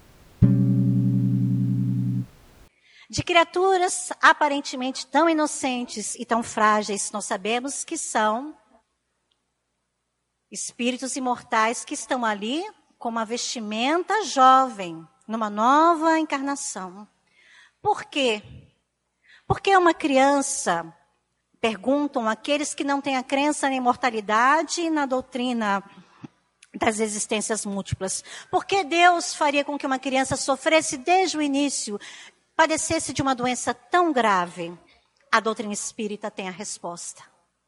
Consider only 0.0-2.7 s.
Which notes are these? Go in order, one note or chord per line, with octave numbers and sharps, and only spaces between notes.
B2 F#3 G3 C#4